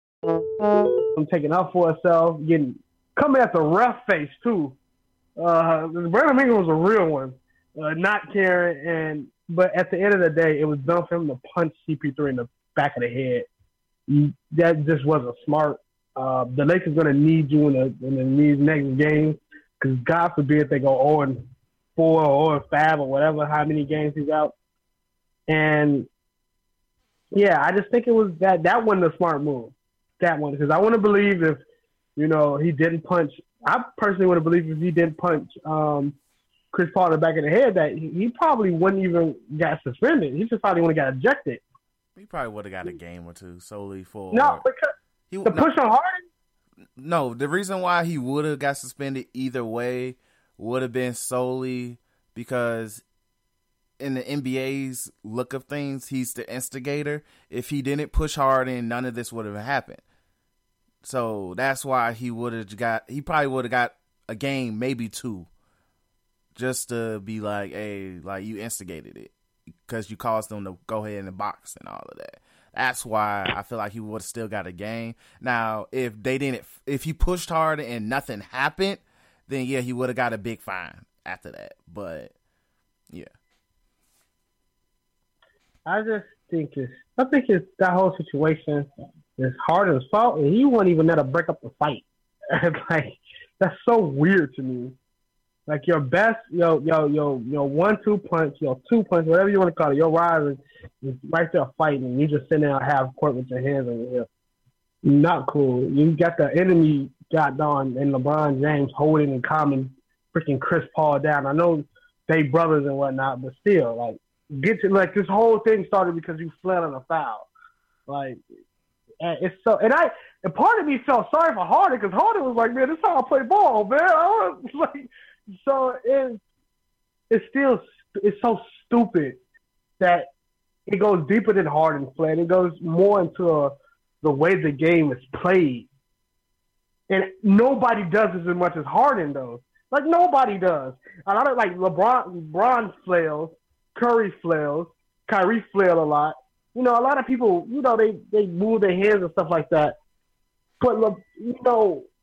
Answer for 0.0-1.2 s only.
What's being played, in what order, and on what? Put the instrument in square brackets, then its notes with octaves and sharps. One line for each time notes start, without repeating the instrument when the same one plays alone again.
[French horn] E3 [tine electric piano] A4
[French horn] G#3 [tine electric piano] G#4
[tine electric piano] F#4
B4
A4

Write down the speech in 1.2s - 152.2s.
him taking up for himself, getting coming at the ref face too. Uh, Brandon Ingram was a real one, uh, not caring. And but at the end of the day, it was dumb for him to punch CP3 in the back of the head. You- That just wasn't smart. Uh, the Lakers gonna need you in the in the these next games because God forbid they go 0 and four or five or whatever, how many games he's out. And Yeah, I just think it was that that wasn't a smart move. That one because I want to believe if you know he didn't punch. I personally want to believe if he didn't punch um, Chris Paul in the back of the head, that he, probably wouldn't even got suspended. He just probably would have got ejected. He probably would have got a game or two solely for no because he, the no, push on Harden. No, the reason why he would have got suspended either way would have been solely because in the NBA's look of things, he's the instigator. If he didn't push hard none of this would have happened. So that's why he would have got. He probably would have got a game, maybe two, just to be like, "Hey, like you instigated it because you caused them to go ahead in the box and all of that." That's why I feel like he would have still got a game. Now, if they didn't, if he pushed hard and nothing happened, then yeah, he would have got a big fine after that. But yeah. I just think it's I think it's that whole situation is Harden's fault, and he won't even let to break up the fight. like that's so weird to me. Like your best, yo, yo, yo, your one-two punch, your two punch, whatever you want to call it, your rival is right there fighting, and you just sitting there half court with your hands on your hip. Not cool. You got the enemy got on and LeBron James holding and calming freaking Chris Paul down. I know they brothers and whatnot, but still, like get to like this whole thing started because you fled on a foul. Like it's so, and I and part of me felt sorry for Harden because Harden was like, man, this is how I play ball, man. I was like, so it's it's still it's so stupid that it goes deeper than Harden fled. It goes more into a, the way the game is played, and nobody does this as much as Harden does. Like nobody does. A lot of like LeBron, LeBron flails, Curry flails, Kyrie flailed a lot. You know, a lot of people, you know, they they move their hands and stuff like that. But look, you know,